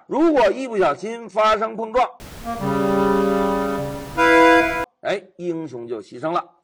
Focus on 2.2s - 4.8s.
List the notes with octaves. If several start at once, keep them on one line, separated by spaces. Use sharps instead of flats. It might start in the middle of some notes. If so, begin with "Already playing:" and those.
A#3
C#3 G3
E4 B4 F5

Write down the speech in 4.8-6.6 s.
哎，英雄就牺牲了。